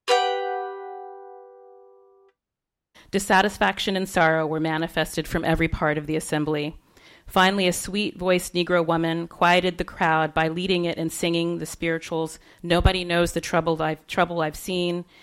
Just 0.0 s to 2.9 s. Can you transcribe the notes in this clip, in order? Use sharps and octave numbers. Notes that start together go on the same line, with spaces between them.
G4 B4 F#5 G5